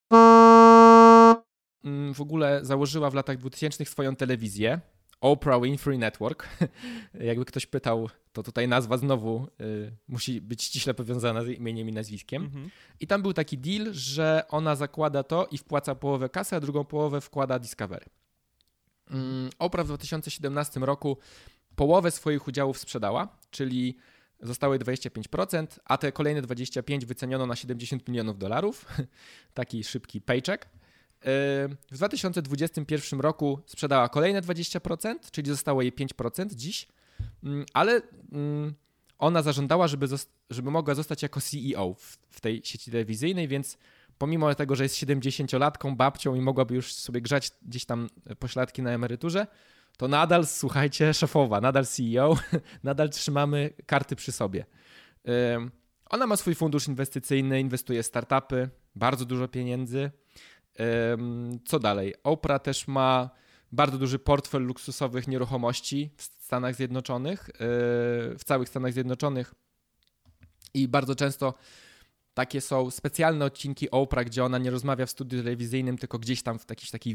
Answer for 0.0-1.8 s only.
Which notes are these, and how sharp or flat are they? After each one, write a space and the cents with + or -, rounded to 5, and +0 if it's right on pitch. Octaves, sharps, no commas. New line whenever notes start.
A#3 -35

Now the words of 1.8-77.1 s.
mm, w ogóle założyła w latach 2000 swoją telewizję, Oprah Winfrey Network. Jakby ktoś pytał, to tutaj nazwa znowu y, musi być ściśle powiązana z imieniem i nazwiskiem. Mhm. I tam był taki deal, że ona zakłada to i wpłaca połowę kasy, a drugą połowę wkłada Discovery. Mm, Oprah w 2017 roku połowę swoich udziałów sprzedała, czyli zostały 25%, a te kolejne 25 wyceniono na 70 milionów dolarów. Taki szybki paycheck. Yy, W 2021 roku sprzedała kolejne 20%, czyli zostało jej 5% dziś, Mm, ale mm, ona zażądała, żeby, żeby mogła zostać jako CEO w, w tej sieci telewizyjnej, więc pomimo tego, że jest 70-latką, babcią i mogłaby już sobie grzać gdzieś tam pośladki na emeryturze, to nadal, słuchajcie, szefowa, nadal CEO, nadal trzymamy karty przy sobie. Ona ma swój fundusz inwestycyjny, inwestuje w startupy, bardzo dużo pieniędzy. Co dalej? Oprah też ma bardzo duży portfel luksusowych nieruchomości w Stanach Zjednoczonych, yy, w całych Stanach Zjednoczonych i bardzo często takie są specjalne odcinki Oprah, gdzie ona nie rozmawia w studiu telewizyjnym, tylko gdzieś tam w jakiejś takiej